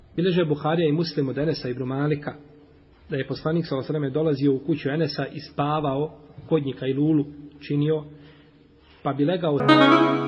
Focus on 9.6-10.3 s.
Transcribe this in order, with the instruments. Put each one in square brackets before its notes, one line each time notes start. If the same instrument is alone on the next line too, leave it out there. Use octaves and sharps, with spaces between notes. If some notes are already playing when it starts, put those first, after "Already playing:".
Already playing: [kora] C#3 G#3 B3
[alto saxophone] D#4
C#4
E4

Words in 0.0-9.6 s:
Bileže Buharija i Muslim od Enesa ibn Malika, da je poslanik sa osreme dolazio u kuću Enesa i spavao kodnika i lulu činio, pa bi legao